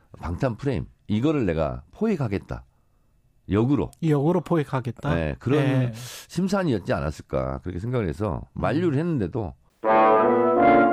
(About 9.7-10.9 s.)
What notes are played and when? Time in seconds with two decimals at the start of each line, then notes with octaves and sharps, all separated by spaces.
9.85 G1 A2
10.19 A#2 B3 E5
10.56 A#2 D3 C#4 F4 F5